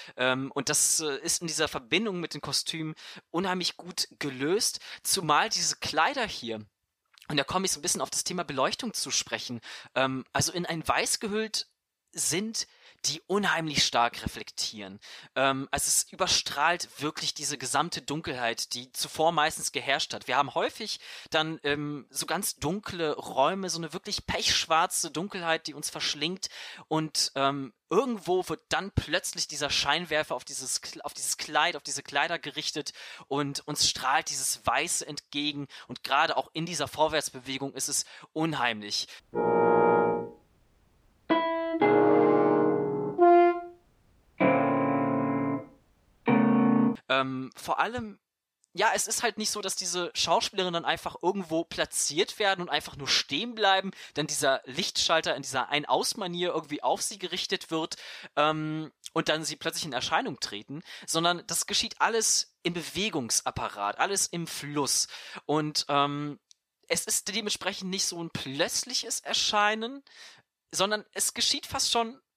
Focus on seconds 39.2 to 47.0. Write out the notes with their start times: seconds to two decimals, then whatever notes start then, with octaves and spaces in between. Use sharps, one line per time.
39.35 B1 A#2 F3 G#4 A#4
41.31 E4
41.82 B1 A#2 D3 D#4 G#4
43.19 F4
44.41 A#2 D3 A#3 C4 C#4 E4
46.28 C#3 A3 B3 A#4